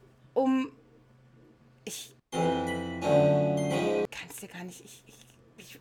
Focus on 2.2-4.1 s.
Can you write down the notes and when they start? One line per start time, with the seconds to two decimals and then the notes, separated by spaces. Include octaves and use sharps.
2.33 F2 C3 E3 C6
2.67 B5
3.02 F#2 D3 F3 A3 C#4
3.57 C6
3.70 G#2 F3 G#3 C#4 B5